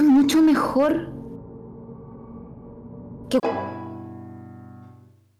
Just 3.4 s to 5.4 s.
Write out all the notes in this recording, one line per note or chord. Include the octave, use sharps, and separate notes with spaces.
G2 B2 E4 G#5 B5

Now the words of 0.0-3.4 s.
es mucho mejor que